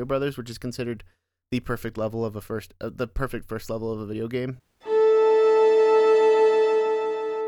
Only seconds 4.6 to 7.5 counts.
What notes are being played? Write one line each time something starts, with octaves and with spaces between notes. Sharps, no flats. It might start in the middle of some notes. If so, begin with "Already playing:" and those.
D#4 A4 E5 A5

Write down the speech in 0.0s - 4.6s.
Brothers, which is considered the perfect level of a first, uh, the perfect first level of a video game